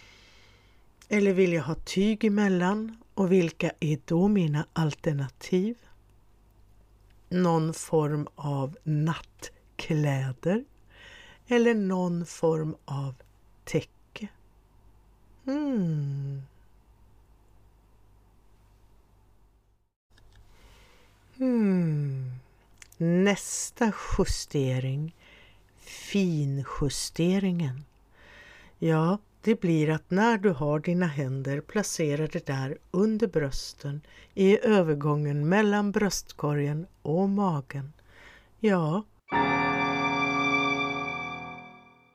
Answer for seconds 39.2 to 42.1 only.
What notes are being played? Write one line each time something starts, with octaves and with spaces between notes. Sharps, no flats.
E1 C#3 A#5 D6 A6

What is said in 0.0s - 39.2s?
Eller vill jag ha tyg emellan och vilka är då mina alternativ? Någon form av nattkläder eller någon form av täcke? Hmm. Hmm. Nästa justering, finjusteringen. Ja, det blir att när du har dina händer placerade där under brösten i övergången mellan bröstkorgen och magen, ja,